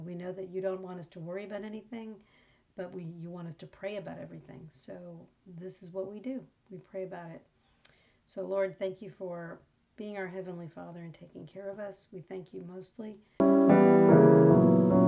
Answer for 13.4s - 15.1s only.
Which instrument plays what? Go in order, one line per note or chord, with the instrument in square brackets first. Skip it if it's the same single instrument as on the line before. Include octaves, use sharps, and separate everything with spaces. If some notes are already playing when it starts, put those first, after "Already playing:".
Already playing: [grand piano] G3 C#4 E4
E3 G3 B3
C#3 E3 A#3
A#2 F#3 B3 E4
A#2 F#3 C#4 E4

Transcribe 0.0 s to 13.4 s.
we know that you don't want us to worry about anything, but we, you want us to pray about everything. So this is what we do. We pray about it. So, Lord, thank you for being our Heavenly Father and taking care of us. We thank you mostly